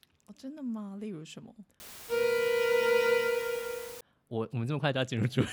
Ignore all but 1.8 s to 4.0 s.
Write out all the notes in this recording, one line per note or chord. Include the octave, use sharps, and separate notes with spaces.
A#4 B4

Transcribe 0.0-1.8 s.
哦，真的吗？例如什么？